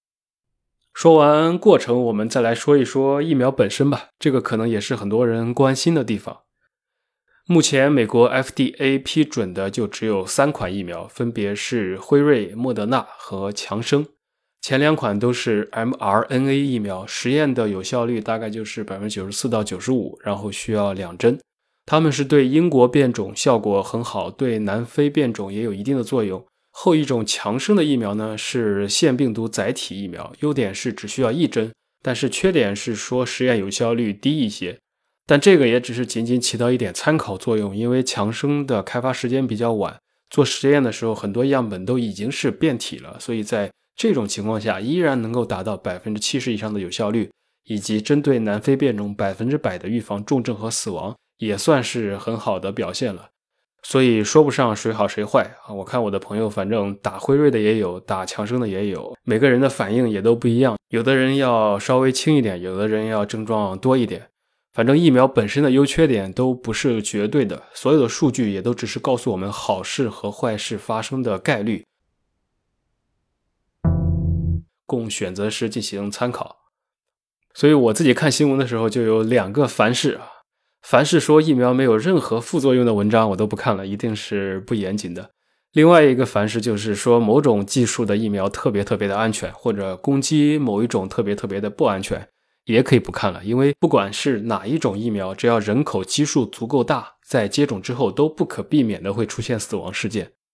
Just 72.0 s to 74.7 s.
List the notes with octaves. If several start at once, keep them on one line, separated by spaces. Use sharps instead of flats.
E1 F2 C#3 E3